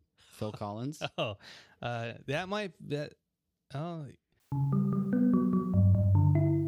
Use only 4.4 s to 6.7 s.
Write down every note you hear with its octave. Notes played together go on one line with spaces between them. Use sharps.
C#3
G3
G3
B3
F#3
F#3
G2
G2
D3
E4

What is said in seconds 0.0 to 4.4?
Phil Collins. oh, uh, that might that oh